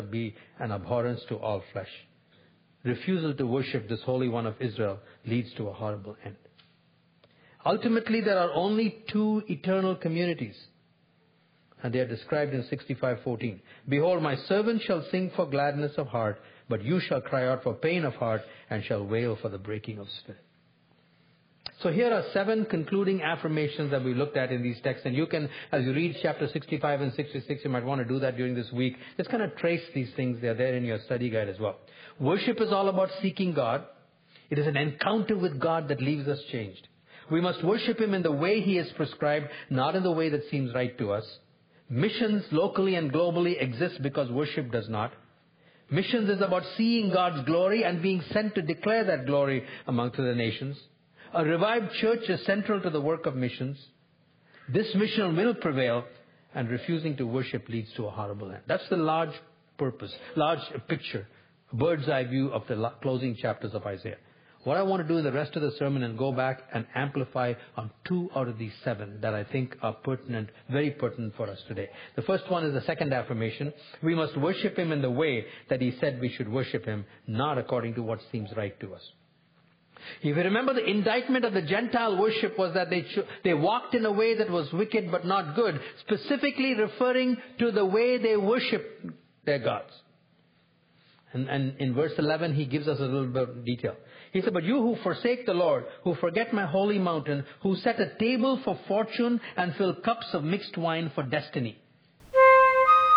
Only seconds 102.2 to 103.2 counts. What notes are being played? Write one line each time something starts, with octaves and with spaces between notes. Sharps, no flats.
C5
D#6